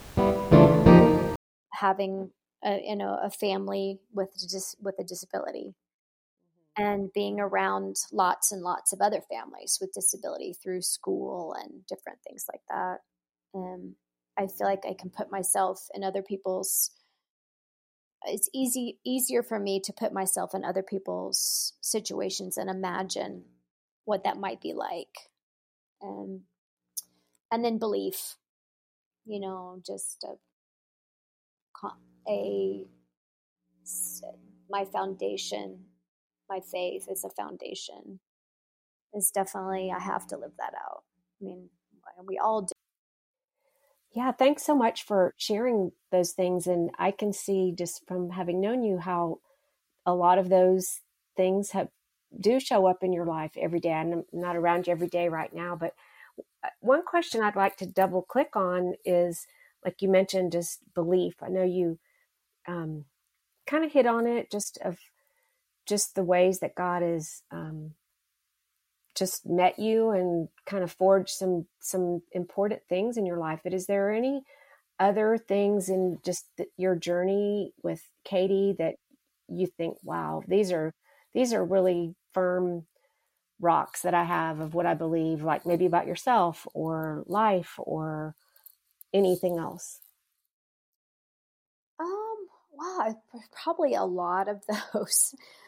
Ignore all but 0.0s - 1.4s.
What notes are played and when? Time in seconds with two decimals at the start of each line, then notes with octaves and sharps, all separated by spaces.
0.17 G3 B3 E4
0.51 C#3 E3 A3 D4 F4
0.86 F3 A#3 D#4 G4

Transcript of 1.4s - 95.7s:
having a, you know a family with dis- with a disability mm-hmm. and being around lots and lots of other families with disability through school and different things like that. Um, I feel like I can put myself in other people's. It's easy easier for me to put myself in other people's situations and imagine what that might be like. Um, and then belief you know, just a, a my foundation, my faith is a foundation. Is definitely I have to live that out. I mean, we all do. Yeah, thanks so much for sharing those things. And I can see just from having known you how a lot of those things have do show up in your life every day. I'm not around you every day right now, but one question I'd like to double click on is, like you mentioned, just belief. I know you um, kind of hit on it, just of just the ways that God has um, just met you and kind of forged some some important things in your life. But is there any other things in just the, your journey with Katie that you think, wow, these are these are really firm rocks that I have of what I believe, like maybe about yourself or life or anything else? Um, wow, probably a lot of those,